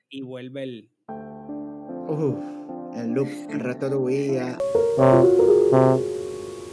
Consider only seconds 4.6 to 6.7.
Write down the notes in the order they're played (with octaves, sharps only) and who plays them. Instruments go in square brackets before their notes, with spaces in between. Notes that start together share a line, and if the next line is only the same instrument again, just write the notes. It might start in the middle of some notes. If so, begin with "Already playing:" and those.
Already playing: [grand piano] C#5
A#4
[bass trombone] C3 [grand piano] C#5
[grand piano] F4
F#4
A#4
G#4
[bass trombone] C3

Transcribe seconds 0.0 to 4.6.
Y vuelve el. Uf, el loop el resto de tu vida.